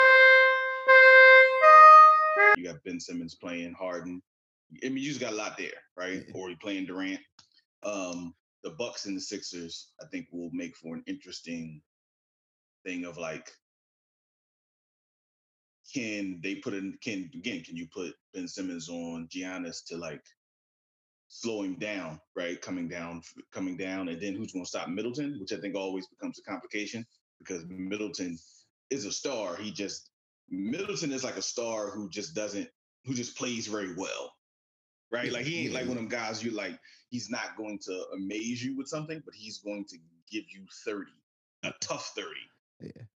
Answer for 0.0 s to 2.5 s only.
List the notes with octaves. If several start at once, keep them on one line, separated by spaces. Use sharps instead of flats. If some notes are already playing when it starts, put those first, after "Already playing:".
Already playing: C5
C5
D#5
G#4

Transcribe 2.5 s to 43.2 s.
You got Ben Simmons playing Harden. I mean, you just got a lot there, right? Yeah. Or you playing Durant. Um, the Bucks and the Sixers, I think, will make for an interesting thing of like, can they put in? Can again? Can you put Ben Simmons on Giannis to like slow him down, right? Coming down, coming down, and then who's going to stop Middleton, which I think always becomes a complication because Middleton is a star. He just Middleton is like a star who just doesn't, who just plays very well, right? Like he ain't like one of them guys you like. He's not going to amaze you with something, but he's going to give you thirty, a tough thirty. Yeah.